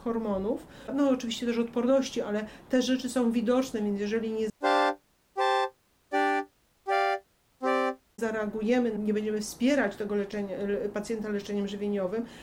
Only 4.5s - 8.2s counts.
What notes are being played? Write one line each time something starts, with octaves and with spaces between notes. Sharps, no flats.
D4 G4 C5 F5 A5
G4 C5 A5
D4 G4 D5
G4 D5 F5
C4 G4 D5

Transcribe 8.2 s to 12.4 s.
zareagujemy, nie będziemy wspierać tego leczenia, pacjenta leczeniem żywieniowym,